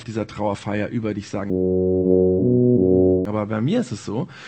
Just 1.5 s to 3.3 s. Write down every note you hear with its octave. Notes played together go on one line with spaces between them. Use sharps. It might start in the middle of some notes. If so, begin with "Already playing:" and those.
Already playing: F#2
F#2
B2
F#2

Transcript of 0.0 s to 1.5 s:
dieser Trauerfeier über dich sagen.